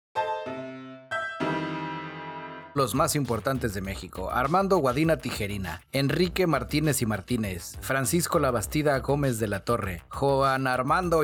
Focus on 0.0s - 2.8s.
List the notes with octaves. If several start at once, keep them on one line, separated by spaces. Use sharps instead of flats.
A4 C5 D#5 A5
C3
E5 G6
F2 D#3 E3 G3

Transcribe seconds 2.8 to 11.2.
los más importantes de México. Armando Guadina Tijerina, Enrique Martínez y Martínez, Francisco Labastida Gómez de la Torre, Juan Armando